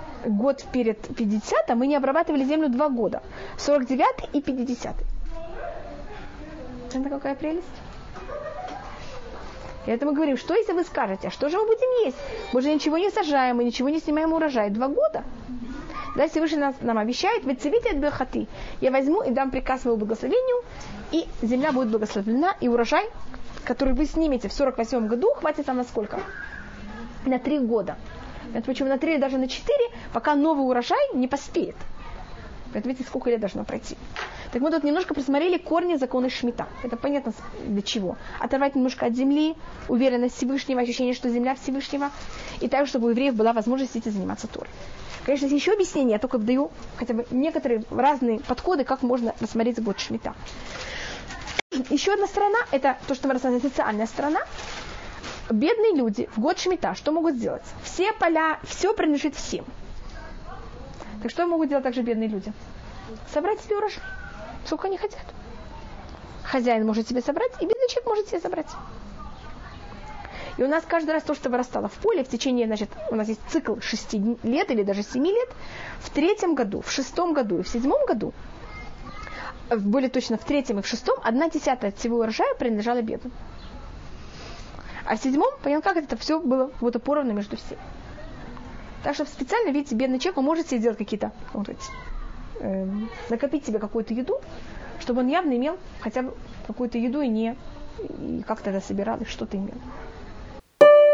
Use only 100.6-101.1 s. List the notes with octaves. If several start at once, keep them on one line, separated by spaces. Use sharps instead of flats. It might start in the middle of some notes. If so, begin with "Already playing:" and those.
D5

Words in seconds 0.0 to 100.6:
год перед 50 мы не обрабатывали землю два года. 49 и 50 Это какая прелесть? И это мы говорим, что если вы скажете, а что же мы будем есть? Мы же ничего не сажаем, мы ничего не снимаем урожай. Два года. Да, Всевышний нас, нам обещает, вы цивите от бехаты. Я возьму и дам приказ моему благословению, и земля будет благословлена, и урожай, который вы снимете в 48 году, хватит там на сколько? На три года. Это почему на три или даже на четыре, пока новый урожай не поспеет. Видите, сколько лет должно пройти. Так мы тут немножко просмотрели корни закона Шмита. Это понятно для чего. Оторвать немножко от земли, уверенность Всевышнего, ощущение, что земля Всевышнего. И так, чтобы у евреев была возможность идти заниматься Торой. Конечно, есть еще объяснение, я только даю хотя бы некоторые разные подходы, как можно рассмотреть год Шмита. Еще одна сторона, это то, что мы рассмотрели, социальная сторона. Бедные люди в год Шмита что могут сделать? Все поля, все принадлежит всем. Так что могут делать также бедные люди? Собрать себе урожай. Сколько они хотят. Хозяин может себе собрать, и бедный человек может себе собрать. И у нас каждый раз то, что вырастало в поле, в течение, значит, у нас есть цикл 6 лет или даже 7 лет, в третьем году, в шестом году и в седьмом году, более точно в третьем и в шестом, одна десятая от всего урожая принадлежала бедным. А в седьмом, понятно, как это все было вот поровну между всеми. Так что специально, видите, бедный человек, он может себе сделать какие-то, вот эти, э, накопить себе какую-то еду, чтобы он явно имел хотя бы какую-то еду и не и как-то это собирал и что-то имел.